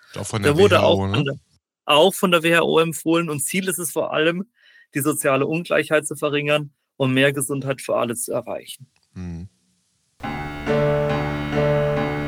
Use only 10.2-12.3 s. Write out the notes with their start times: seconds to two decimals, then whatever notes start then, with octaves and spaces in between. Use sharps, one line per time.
10.23 D2
10.66 D3 A3 D4
11.09 D2
11.52 D3 A3 D4
11.97 D2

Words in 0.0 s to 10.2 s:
Auch von der da wurde WHO, auch, ne? Auch von der WHO empfohlen und Ziel ist es vor allem, die soziale Ungleichheit zu verringern und mehr Gesundheit für alle zu erreichen. Hm.